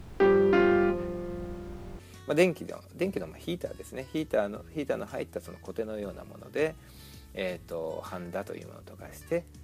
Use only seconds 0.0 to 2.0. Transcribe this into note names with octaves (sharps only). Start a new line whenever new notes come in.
G2 F3 G4
F4
F3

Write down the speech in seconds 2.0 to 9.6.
まあ、電気の電気のヒーターですね。ヒーターのヒーターの入ったそのコテのようなもので、えーと、ハンダというものを溶かして、